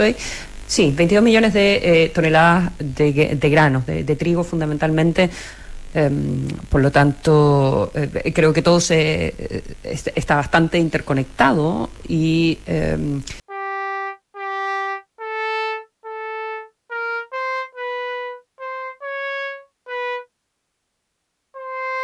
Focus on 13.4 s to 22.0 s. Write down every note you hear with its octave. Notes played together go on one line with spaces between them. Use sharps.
G4
G4
A4
A4
A#4
C5
B4
C5
C#5
B4
C5